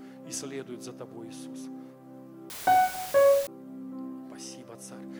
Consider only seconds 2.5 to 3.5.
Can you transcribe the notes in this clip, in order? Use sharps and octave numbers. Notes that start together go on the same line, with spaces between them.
F#5
C#5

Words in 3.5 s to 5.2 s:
Спасибо, Царь.